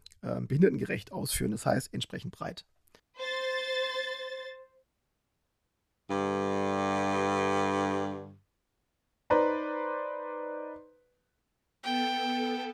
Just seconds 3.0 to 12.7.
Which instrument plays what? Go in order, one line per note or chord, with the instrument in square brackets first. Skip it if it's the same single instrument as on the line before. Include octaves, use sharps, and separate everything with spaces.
[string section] C5 A6
[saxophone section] G2 D3
[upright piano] D#4 B4 C5 D5 A#5 C6
[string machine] B3 A4 [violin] G5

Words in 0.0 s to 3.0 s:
äh, behindertengerecht ausführen. Das heißt entsprechend breit.